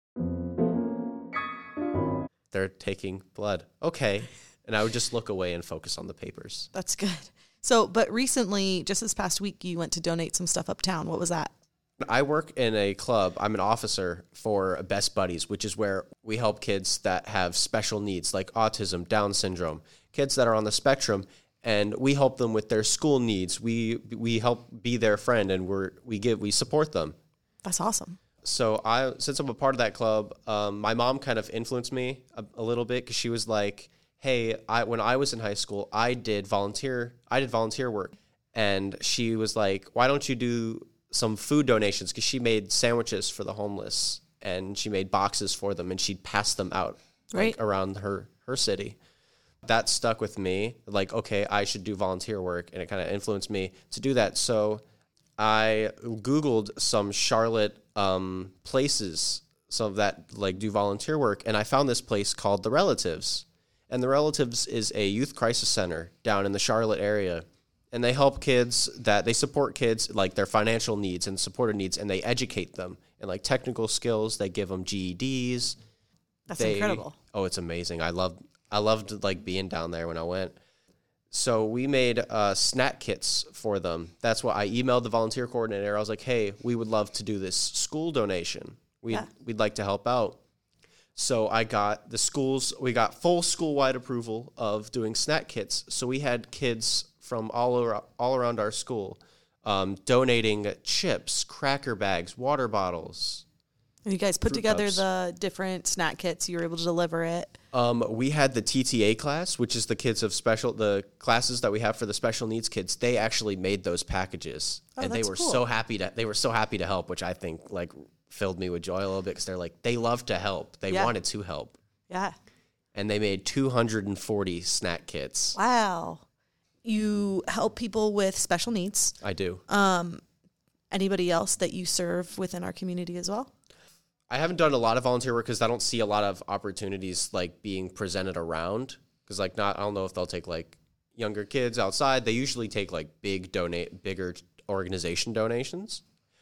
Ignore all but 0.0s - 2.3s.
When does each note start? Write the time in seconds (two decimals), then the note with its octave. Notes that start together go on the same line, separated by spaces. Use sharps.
0.16 F2 B3
0.57 B2 F3 A3 B3
0.72 A#3 C#4
1.33 C#6 D#6 G#6 A6 B6 C#7
1.77 D4 F4
1.94 G#1 F#3 C#4 A#4 D#5 B5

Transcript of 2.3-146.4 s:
they're taking blood. Okay, and I would just look away and focus on the papers. That's good. So, but recently, just this past week, you went to donate some stuff uptown. What was that? I work in a club. I'm an officer for Best Buddies, which is where we help kids that have special needs like autism, Down syndrome, kids that are on the spectrum, and we help them with their school needs. We we help be their friend, and we're we give we support them. That's awesome. so I since I'm a part of that club, um, my mom kind of influenced me a, a little bit because she was like, "Hey, I when I was in high school, I did volunteer I did volunteer work," and she was like, "Why don't you do some food donations?" Because she made sandwiches for the homeless and she made boxes for them and she'd pass them out Right. like, around her her city. That stuck with me. Like, okay, I should do volunteer work, and it kind of influenced me to do that. So I googled some Charlotte um, places, some that like do volunteer work, and I found this place called the Relatives. And the Relatives is a youth crisis center down in the Charlotte area, and they help kids that they support kids like their financial needs and supported needs, and they educate them and like technical skills. They give them GEDs. That's They- incredible. Oh, it's amazing. I loved I loved like being down there when I went. So we made uh, snack kits for them. That's what I emailed the volunteer coordinator. I was like, "Hey, we would love to do this school donation. We Yeah. we'd like to help out." So I got the schools. We got full school wide approval of doing snack kits. So we had kids from all around, all around our school um, donating chips, cracker bags, water bottles. And you guys put together cups. the different snack kits. You were able to deliver it. Um, we had the TTA class, which is the kids of special, the classes that we have for the special needs kids. They actually made those packages, Oh, and they were cool. so happy to. They were so happy to help, which I think like filled me with joy a little bit because they're like they love to help. They Yeah. wanted to help, Yeah. and they made 240 snack kits. Wow. You help people with special needs. I do. Um, anybody else that you serve within our community as well? I haven't done a lot of volunteer work because I don't see a lot of opportunities like being presented around. Because like not, I don't know if they'll take like younger kids outside. They usually take like big donate, bigger organization donations.